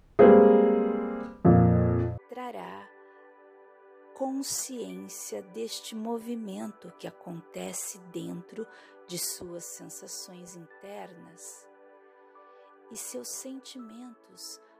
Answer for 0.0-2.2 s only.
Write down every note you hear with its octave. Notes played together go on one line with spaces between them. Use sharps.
G3 G#3 A#3 C4 G#4 B4
F2 A#2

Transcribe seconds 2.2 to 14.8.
trará consciência deste movimento que acontece dentro de suas sensações internas e seus sentimentos